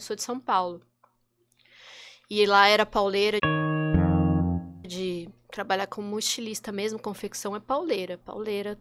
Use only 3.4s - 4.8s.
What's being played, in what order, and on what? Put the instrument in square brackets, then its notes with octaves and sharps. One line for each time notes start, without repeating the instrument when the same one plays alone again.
[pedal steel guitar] D#3 C#5
[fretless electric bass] F2